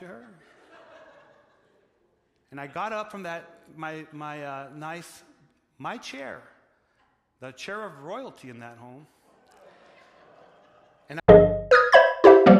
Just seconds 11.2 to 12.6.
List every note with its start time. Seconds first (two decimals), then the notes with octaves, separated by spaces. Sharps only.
11.28 G1 G2 F3 G#4 D#5
11.71 B4 D#6 F6 G#6
11.92 C5 E5 B5 G#6
12.24 E4 G4 C5 E5
12.46 F3 G3 A#3 B3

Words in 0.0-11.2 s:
to her. And I got up from that, my, my uh, nice, my chair, the chair of royalty in that home, and